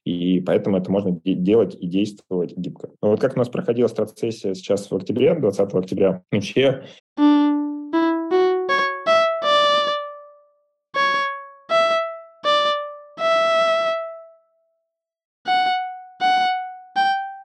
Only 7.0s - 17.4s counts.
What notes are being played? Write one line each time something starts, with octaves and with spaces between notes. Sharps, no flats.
D4
E4
F#4
C#5
E5
D5
C#5
E5
D5
E5
F#5
F#5
G5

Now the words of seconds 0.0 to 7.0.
И поэтому это можно делать и действовать гибко. Но вот как у нас проходила страцессия сейчас в октябре, 20 октября, вообще